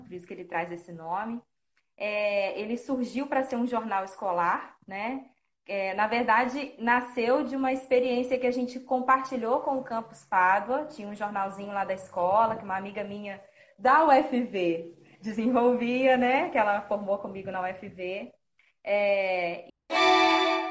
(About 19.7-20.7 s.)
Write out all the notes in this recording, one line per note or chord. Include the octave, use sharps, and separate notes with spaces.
E4 F#4 A5 D6